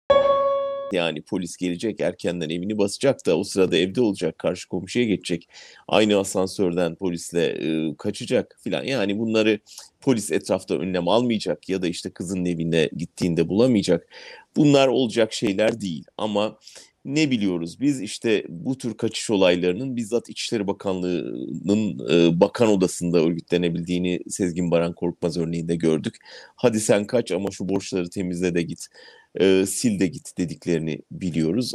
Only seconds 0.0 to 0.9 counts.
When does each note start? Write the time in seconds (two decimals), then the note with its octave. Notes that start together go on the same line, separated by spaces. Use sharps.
0.10 C#5